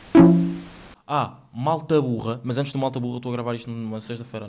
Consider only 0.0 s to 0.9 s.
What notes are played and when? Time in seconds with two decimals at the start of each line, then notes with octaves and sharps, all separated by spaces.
0.15 F3 C#4 E4